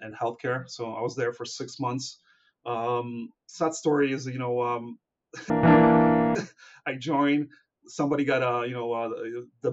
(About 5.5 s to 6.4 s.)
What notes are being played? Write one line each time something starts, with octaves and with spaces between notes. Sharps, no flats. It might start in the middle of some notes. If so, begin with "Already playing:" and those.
Already playing: E3 A#3 D4
E3 A#3 D4